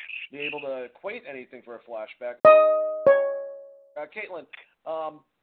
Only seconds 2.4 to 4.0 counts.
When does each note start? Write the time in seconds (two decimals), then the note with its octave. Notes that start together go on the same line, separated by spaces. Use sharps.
2.45 D#5
3.07 C#5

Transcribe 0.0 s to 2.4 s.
be able to equate anything for a flashback.